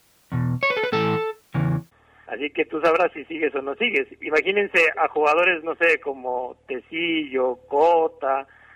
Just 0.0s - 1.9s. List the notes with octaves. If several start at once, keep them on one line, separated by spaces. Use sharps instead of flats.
E2 B2
C#5
B4
A4
B4
A2 E3 A4
E2 C#3 E3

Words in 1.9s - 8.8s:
así que tú sabrás si sigues o no sigues. Imagínense a jugadores, no sé, como Tecillo, Cota,